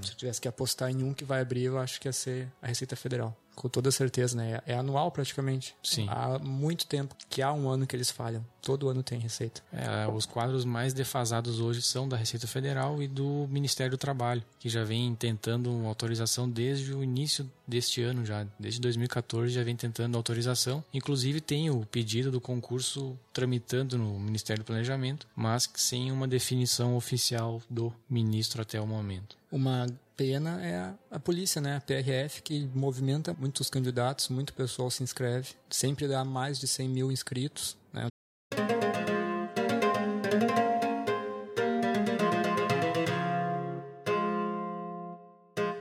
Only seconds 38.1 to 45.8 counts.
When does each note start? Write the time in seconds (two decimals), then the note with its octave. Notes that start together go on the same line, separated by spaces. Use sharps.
38.52 C#4
38.57 G#3 C4
38.69 A#3 C#4
38.81 G#3 C4
38.94 F3 G#3
39.07 F3 G#3
39.56 G3 A#3
39.69 A#3 C#4
39.82 G#3 C4
39.94 G#3 C4
40.24 G3
40.31 G#3
40.41 A#3
40.48 C4
40.56 A#3 C#4
40.82 A#3 C#4
41.07 G#3 C4
41.57 G3 A#3
41.83 G3
41.94 G#3
42.06 G3 A#3
42.19 F3 G#3
42.32 F3 G#3
42.44 F3 G#3
42.57 F3 G#3
42.70 C#3 F3
42.82 E3
42.95 E3
43.06 C#3 F3
44.06 F3 G#3
45.57 F3 G#3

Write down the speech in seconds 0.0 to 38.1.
Né? Se eu tivesse que apostar em um que vai abrir, eu acho que ia ser a Receita Federal. Com toda certeza, né? É anual praticamente. Sim. Há muito tempo que há um ano que eles falham. Todo ano tem receita. É, os quadros mais defasados hoje são da Receita Federal e do Ministério do Trabalho, que já vem tentando uma autorização desde o início deste ano já, desde 2014 já vem tentando autorização. Inclusive tem o pedido do concurso tramitando no Ministério do Planejamento, mas sem uma definição oficial do ministro até o momento. Uma pena é a, a, polícia, né? A PRF, que movimenta muitos candidatos, muito pessoal se inscreve. Sempre dá mais de 100 mil inscritos. Né?